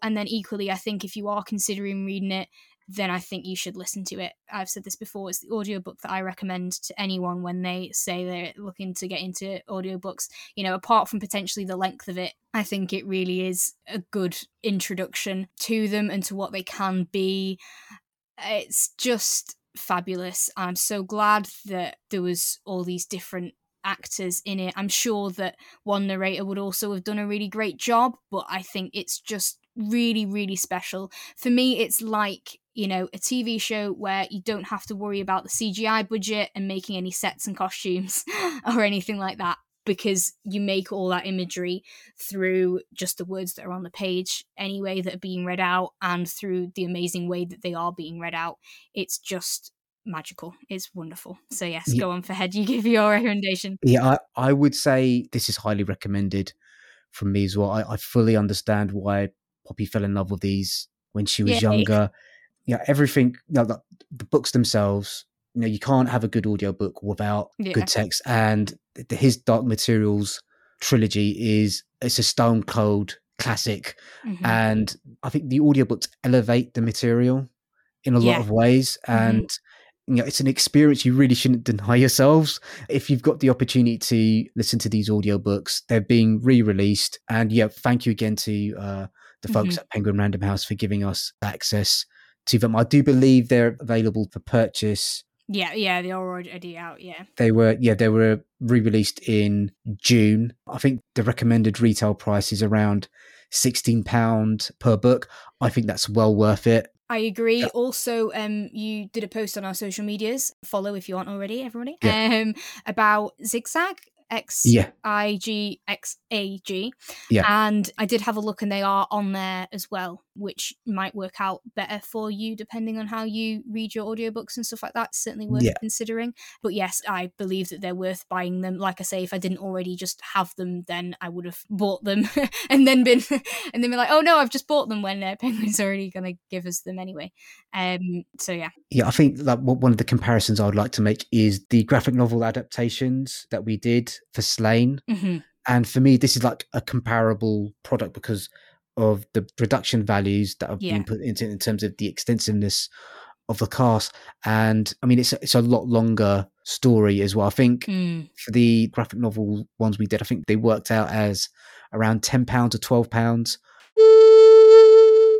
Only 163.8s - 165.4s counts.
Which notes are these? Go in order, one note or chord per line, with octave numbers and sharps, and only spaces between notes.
A4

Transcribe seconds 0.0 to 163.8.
And then equally i think if you are considering reading it then I think you should listen to it. I've said this before, it's the audiobook that I recommend to anyone when they say they're looking to get into audiobooks. You know, apart from potentially the length of it, I think it really is a good introduction to them and to what they can be. It's just fabulous. I'm so glad that there was all these different actors in it. I'm sure that one narrator would also have done a really great job, but I think it's just really really special. For me it's like you know, a TV show where you don't have to worry about the CGI budget and making any sets and costumes or anything like that because you make all that imagery through just the words that are on the page anyway that are being read out and through the amazing way that they are being read out. It's just magical. It's wonderful. So yes, Ye- go on for head. You give your recommendation. Yeah, I, I would say this is highly recommended from me as well. I, I fully understand why Poppy fell in love with these when she was Yay. younger. Yeah, everything. You know, the, the books themselves. You know, you can't have a good audiobook without Yeah. good text. And the, his Dark Materials trilogy is it's a stone cold classic. Mhm. and I think the audiobooks elevate the material in a Yeah. lot of ways and you know it's an experience you really shouldn't deny yourselves. If you've got the opportunity to listen to these audiobooks they're being re-released. And yeah thank you again to uh, the folks at Penguin Random House for giving us access to them. I do believe they're available for purchase. Yeah, yeah, they are already out. Yeah, they were yeah they were re-released in June. I think the recommended retail price is around 16 pound per book. I think that's well worth it I agree. Yeah. Also, um, you did a post on our social medias. Follow if you aren't already, everybody. Yeah. Um, about Zigzag. X. I G X A G. Yeah. And I did have a look and they are on there as well, which might work out better for you depending on how you read your audiobooks and stuff like that. Certainly worth Yeah. considering. But yes, I believe that they're worth buying them. Like I say, if I didn't already just have them, then I would have bought them and then been and then be like, oh no, I've just bought them when uh, Penguin's already going to give us them anyway. Um, so yeah. Yeah, I think what one of the comparisons I would like to make is the graphic novel adaptations that we did for Sláine. hmm And for me, this is like a comparable product because of the production values that have Yeah. been put into in terms of the extensiveness of the cast. And I mean, it's a, it's a lot longer story as well. I think Mm. for the graphic novel ones we did, I think they worked out as around ten pounds or twelve pounds